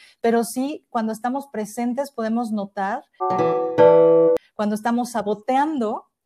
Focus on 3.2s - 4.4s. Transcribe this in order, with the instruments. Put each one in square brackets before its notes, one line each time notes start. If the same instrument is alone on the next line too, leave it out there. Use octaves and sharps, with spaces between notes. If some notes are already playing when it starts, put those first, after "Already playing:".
Already playing: [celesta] F#4 C#5 F#5 A5 D6
[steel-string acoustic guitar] F#3
E3
[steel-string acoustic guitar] E3 [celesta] B4 D5 A5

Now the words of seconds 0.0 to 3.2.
pero sí cuando estamos presentes podemos notar